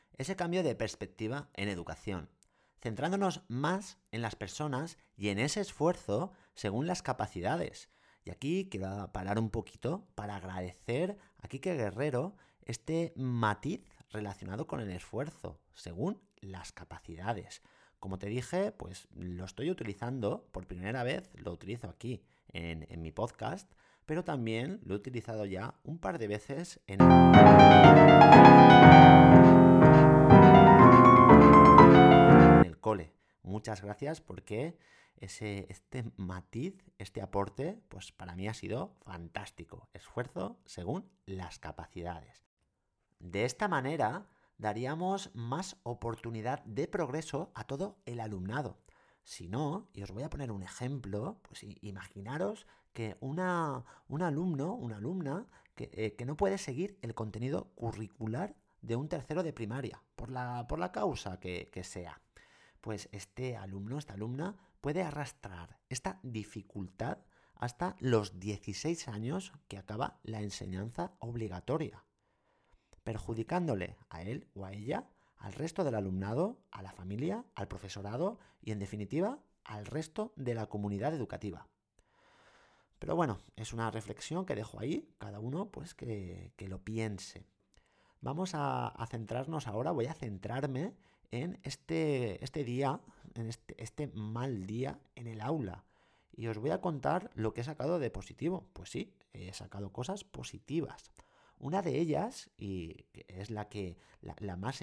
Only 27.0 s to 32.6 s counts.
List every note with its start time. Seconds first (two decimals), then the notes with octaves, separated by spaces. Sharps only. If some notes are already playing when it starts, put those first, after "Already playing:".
Already playing: F2 C3 F3
27.10 G5
27.34 G2 D#3 G#3 C4 F#5
27.46 G#5
27.59 G5
27.71 F#5
27.83 D3 F#3 A#3 D#4 F5
27.96 E5
28.08 F5
28.21 G#5
28.32 C#3 F3 G#3 B3 G#5
28.45 G#5
28.58 G5
28.70 F#5
28.82 F2 C3 D#3 F#5
28.92 G5
29.02 F#5
29.31 C3 F3 G#3
29.81 C2 C3 D#3
30.30 F#2 D#3 G3 B3 D#4 G5
30.42 F#5
30.54 F5
30.67 A#5
30.79 B2 G#3 C4 F4 C6
30.86 C#6
30.92 C6
31.05 C#6
31.16 C6
31.29 D2 C#3 F3 A3 D4 B5
31.41 C6
31.53 C6
31.65 C6
31.78 C#3 F3 A3 B5
31.95 F#5
32.11 F5
32.27 D#2 D3 F3 A#3